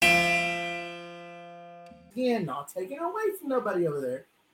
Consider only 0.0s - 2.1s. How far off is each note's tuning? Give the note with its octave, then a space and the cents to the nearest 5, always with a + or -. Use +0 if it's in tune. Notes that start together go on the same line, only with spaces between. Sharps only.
F3 -20 E5 +10 G5 +25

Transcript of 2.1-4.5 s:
again not taking away from nobody over there.